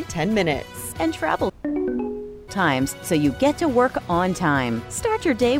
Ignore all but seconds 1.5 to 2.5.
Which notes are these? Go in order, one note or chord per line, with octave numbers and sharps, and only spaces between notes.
D4
F#4
B3
G#4